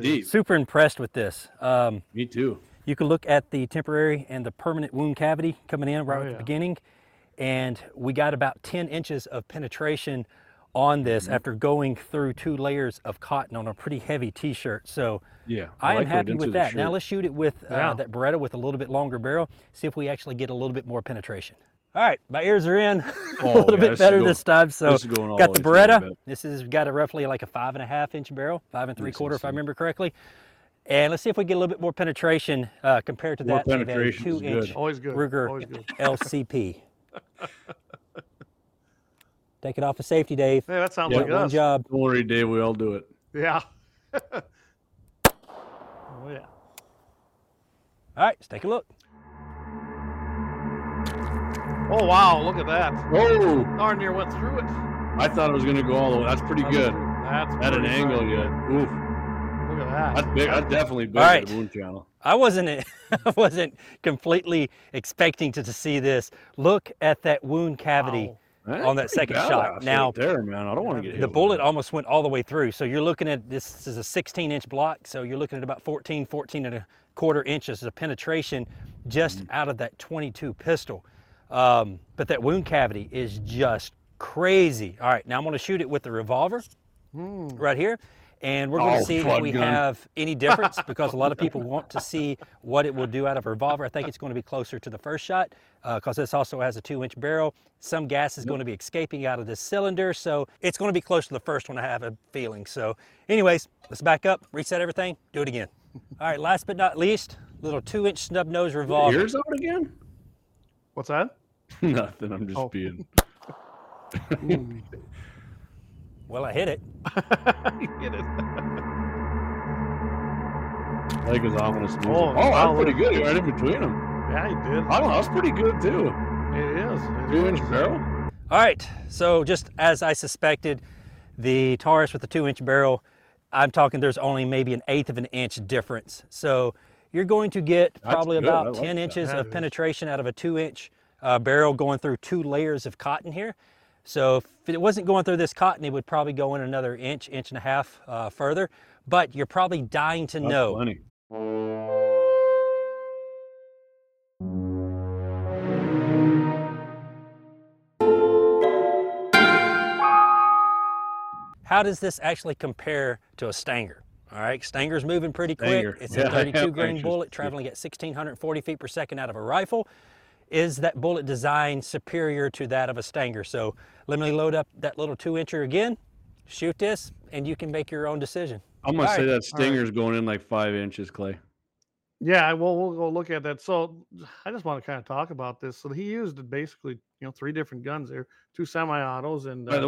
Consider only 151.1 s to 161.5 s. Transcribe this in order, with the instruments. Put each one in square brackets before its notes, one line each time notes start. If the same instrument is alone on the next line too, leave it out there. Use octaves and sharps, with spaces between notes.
[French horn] A2
C5
[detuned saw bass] F#2
[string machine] B2 D3 D#3 [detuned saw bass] F#3
[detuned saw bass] D#4
[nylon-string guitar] C4 F4 A4
[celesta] F#4 D5 F5
[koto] F4 F5 G5
[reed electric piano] G#5 C#6 D#6